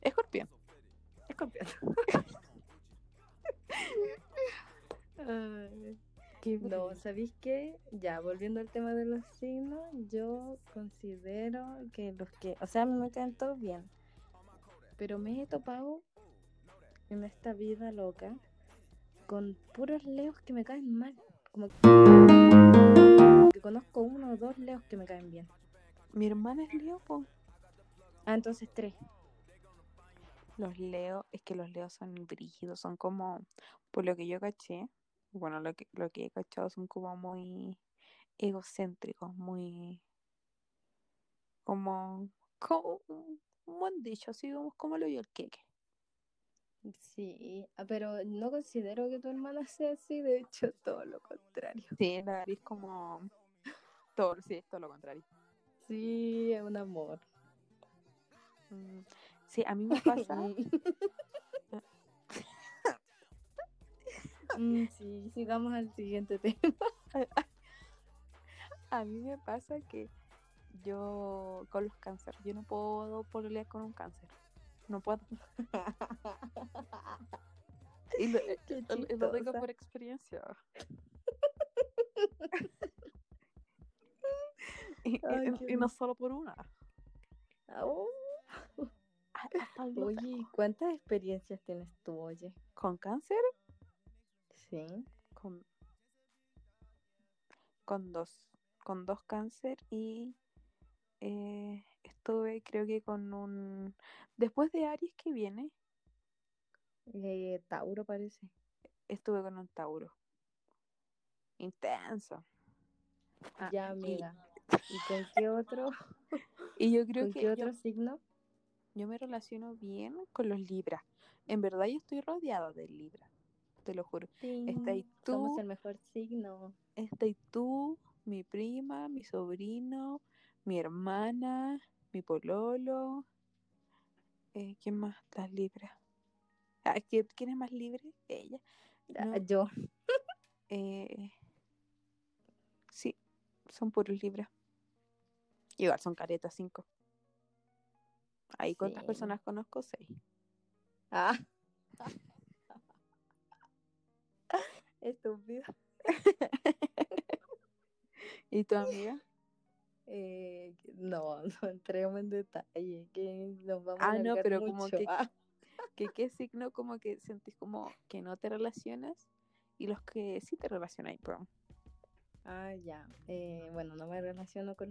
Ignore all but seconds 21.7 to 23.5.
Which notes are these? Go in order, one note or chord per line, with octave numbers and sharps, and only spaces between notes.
A#2
G#3
D#4
G#2
A#3
F4
D#2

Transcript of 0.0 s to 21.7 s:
Escorpión. Escorpión. Ay. Qué No. ¿sabéis qué? Ya, volviendo al tema de los signos, yo considero que los que, o sea, a mí me caen todos bien, pero me he topado en esta vida loca con puros leos que me caen mal. Como